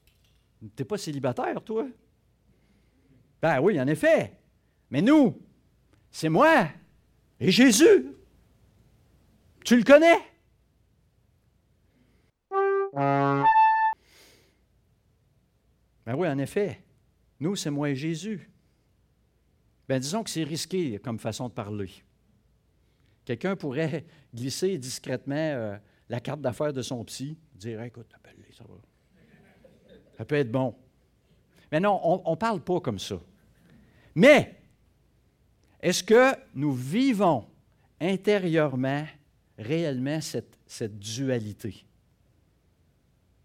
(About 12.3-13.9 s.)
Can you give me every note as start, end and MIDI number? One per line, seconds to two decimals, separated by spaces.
12.52 12.82 67
12.95 13.41 49
13.43 13.88 81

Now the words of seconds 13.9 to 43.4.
Ben oui, en effet. Nous, c'est moi et Jésus. Ben disons que c'est risqué comme façon de parler. Quelqu'un pourrait glisser discrètement euh, la carte d'affaires de son psy, dire Écoute, appelle-les, ça va. Ça peut être bon. Mais non, on ne parle pas comme ça. Mais, est-ce que nous vivons intérieurement, réellement, cette, cette dualité?